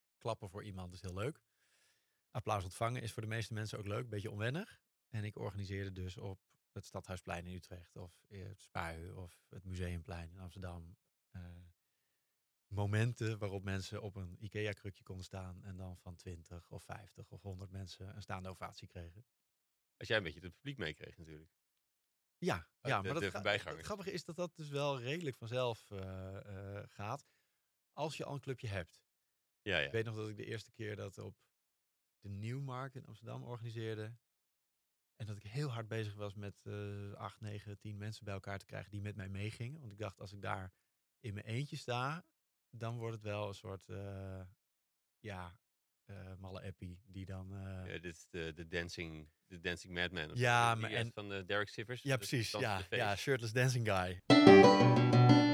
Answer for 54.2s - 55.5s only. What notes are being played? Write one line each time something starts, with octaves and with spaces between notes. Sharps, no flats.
D4 E5
G2 G4
G2 B4
B2
B2
B2
D4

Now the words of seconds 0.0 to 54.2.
klappen voor iemand is heel leuk. Applaus ontvangen is voor de meeste mensen ook leuk, beetje onwennig. En ik organiseerde dus op het Stadhuisplein in Utrecht of eh, het Spui of het Museumplein in Amsterdam. eh, momenten waarop mensen op een IKEA-krukje konden staan en dan van 20 of 50 of 100 mensen een staande ovatie kregen. Als jij een beetje het publiek meekreeg natuurlijk. Ja, ja maar dat de het grappige is dat dat dus wel redelijk vanzelf eh, eh, gaat. Als je al een clubje hebt. Ja, ja. Ik weet nog dat ik de eerste keer dat op de Nieuwmarkt in Amsterdam organiseerde. En dat ik heel hard bezig was met eh 8, 9, 10 mensen bij elkaar te krijgen die met mij meegingen. Want ik dacht, als ik daar in mijn eentje sta, dan wordt het wel een soort, ja, malle appie die dan... eh, Ja, dit is de, de dancing, de dancing madman. of Ja, maar en- van eh, Derek Sivers. ja, de precies. Ja, de ja, shirtless dancing guy.